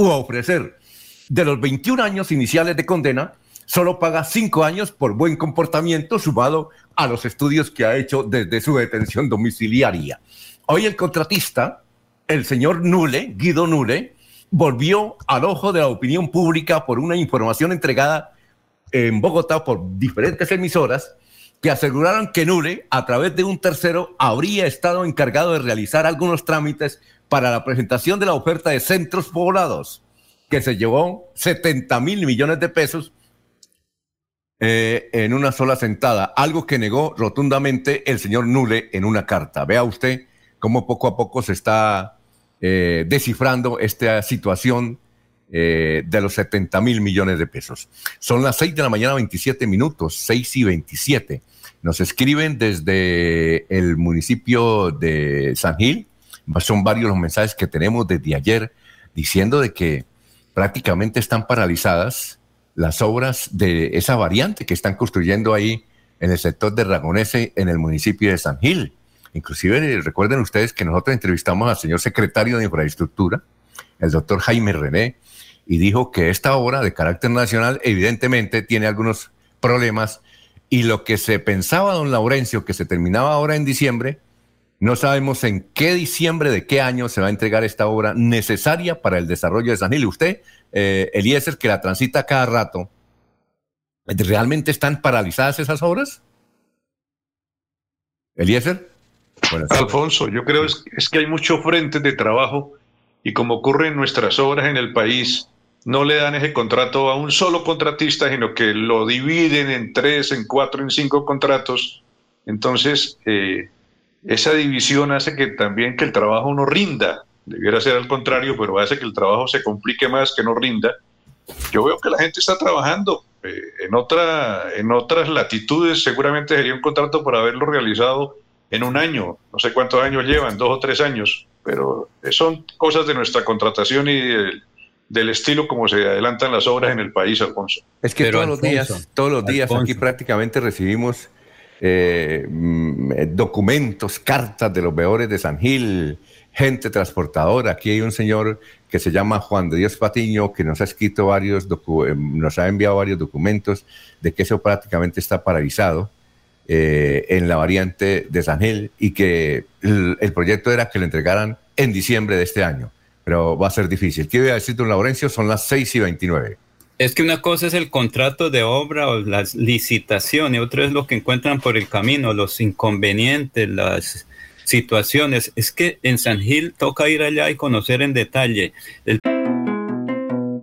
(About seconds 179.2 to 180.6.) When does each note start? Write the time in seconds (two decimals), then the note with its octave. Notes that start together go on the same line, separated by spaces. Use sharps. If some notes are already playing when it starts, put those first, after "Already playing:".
179.25 C4 E4
179.45 B2
179.67 G#3
179.88 B2
180.08 C4
180.30 B2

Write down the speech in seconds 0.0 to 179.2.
ofrecer. De los 21 años iniciales de condena, solo paga 5 años por buen comportamiento sumado a los estudios que ha hecho desde su detención domiciliaria. Hoy el contratista, el señor Nule, Guido Nule, volvió al ojo de la opinión pública por una información entregada en Bogotá por diferentes emisoras que aseguraron que Nule, a través de un tercero, habría estado encargado de realizar algunos trámites para la presentación de la oferta de centros poblados, que se llevó 70 mil millones de pesos eh, en una sola sentada, algo que negó rotundamente el señor Nule en una carta. Vea usted cómo poco a poco se está eh, descifrando esta situación eh, de los 70 mil millones de pesos. Son las 6 de la mañana, 27 minutos, 6 y 27. Nos escriben desde el municipio de San Gil. Son varios los mensajes que tenemos desde ayer diciendo de que prácticamente están paralizadas las obras de esa variante que están construyendo ahí en el sector de Ragonese, en el municipio de San Gil. Inclusive recuerden ustedes que nosotros entrevistamos al señor secretario de Infraestructura, el doctor Jaime René, y dijo que esta obra de carácter nacional evidentemente tiene algunos problemas y lo que se pensaba, don Laurencio, que se terminaba ahora en diciembre, no sabemos en qué diciembre de qué año se va a entregar esta obra necesaria para el desarrollo de San Gil. Usted, eh, Eliezer, que la transita cada rato, ¿realmente están paralizadas esas obras? Eliezer. Alfonso, yo creo es, es que hay mucho frente de trabajo y como ocurre en nuestras obras en el país, no le dan ese contrato a un solo contratista, sino que lo dividen en tres, en cuatro, en cinco contratos. Entonces, eh, esa división hace que también que el trabajo no rinda. Debiera ser al contrario, pero hace que el trabajo se complique más, que no rinda. Yo veo que la gente está trabajando. Eh, en, otra, en otras latitudes seguramente sería un contrato por haberlo realizado en un año. No sé cuántos años llevan, dos o tres años, pero son cosas de nuestra contratación y del del estilo como se adelantan las obras en el país, Alfonso. Es que todos los días, todos los días aquí prácticamente recibimos eh, mm, documentos, cartas de los veedores de San Gil, gente transportadora. Aquí hay un señor que se llama Juan de Dios Patiño que nos ha escrito varios, eh, nos ha enviado varios documentos de que eso prácticamente está paralizado. Eh, en la variante de San Gil y que el proyecto era que lo entregaran en diciembre de este año pero va a ser difícil. ¿Qué iba a decir, don Laurencio? Son las 6 y 29. Es que una cosa es el contrato de obra o las licitaciones, otra es lo que encuentran por el camino, los inconvenientes, las situaciones. Es que en San Gil toca ir allá y conocer en detalle. El